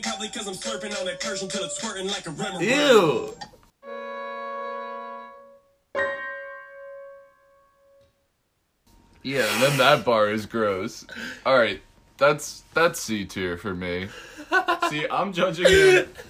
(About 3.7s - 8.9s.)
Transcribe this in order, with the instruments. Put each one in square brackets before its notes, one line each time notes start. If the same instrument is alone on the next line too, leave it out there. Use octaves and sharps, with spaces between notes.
[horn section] A#3 B4 [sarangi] C#5
[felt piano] C#5 C6 G6 A#6